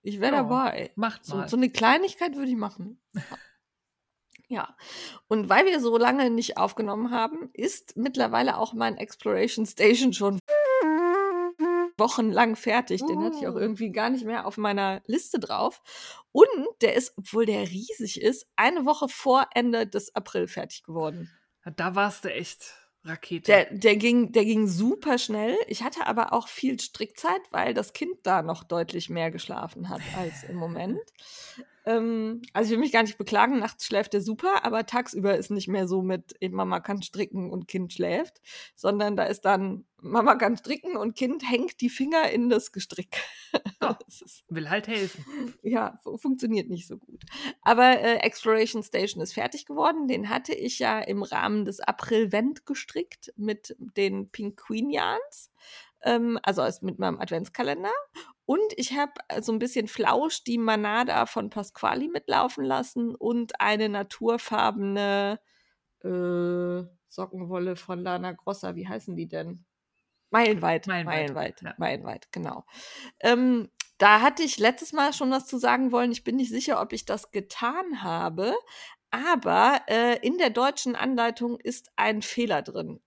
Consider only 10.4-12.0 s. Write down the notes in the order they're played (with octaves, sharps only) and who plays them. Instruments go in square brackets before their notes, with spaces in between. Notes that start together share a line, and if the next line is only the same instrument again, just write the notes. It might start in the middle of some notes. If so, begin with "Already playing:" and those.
[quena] D5
C5
D#4
F4
G4
F4
D#4
F4